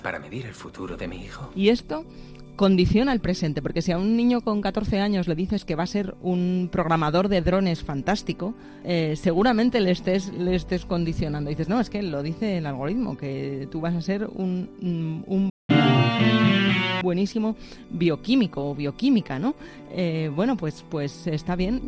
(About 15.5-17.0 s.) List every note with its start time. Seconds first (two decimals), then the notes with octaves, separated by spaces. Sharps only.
15.70 D3 A#3
15.82 C3
15.95 A#2
16.19 A#2 A3
16.44 G3
16.68 F#3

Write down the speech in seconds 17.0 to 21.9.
buenísimo bioquímico o bioquímica, ¿no? Eh, bueno, pues, pues está bien.